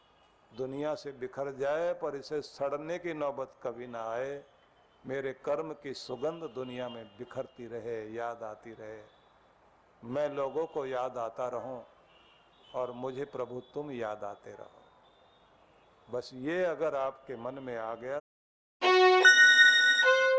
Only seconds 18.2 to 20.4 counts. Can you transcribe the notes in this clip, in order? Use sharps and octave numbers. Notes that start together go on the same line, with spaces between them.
F#4
F#6 A#6
C5